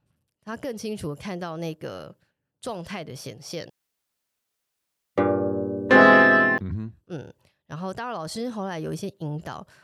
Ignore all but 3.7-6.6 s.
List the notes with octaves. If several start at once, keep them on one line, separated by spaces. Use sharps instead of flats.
G2 A#2
B2 E3 G#3 C4 E5 A6